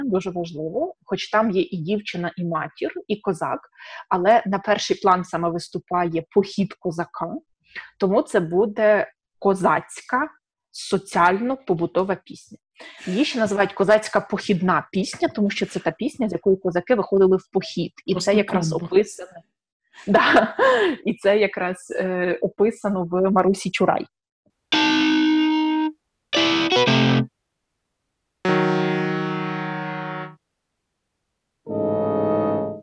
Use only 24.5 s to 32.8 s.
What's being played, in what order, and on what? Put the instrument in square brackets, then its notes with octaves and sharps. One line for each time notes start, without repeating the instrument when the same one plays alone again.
[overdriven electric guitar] D#4 A5
E4 D5
F#4 B4
C3 A3
[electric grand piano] D#3 F#3
[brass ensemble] A1 G#2 C#3 D#4 A4 D#5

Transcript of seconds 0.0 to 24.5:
дуже важливо, хоч там є і дівчина, і матір, і козак, але на перший план саме виступає похід козака, тому це буде козацька соціально-побутова пісня. Її ще називають козацька похідна пісня, тому що це та пісня, з якої козаки виходили в похід. І Просто це якраз описано. Да, І це якраз е, описано в Марусі Чурай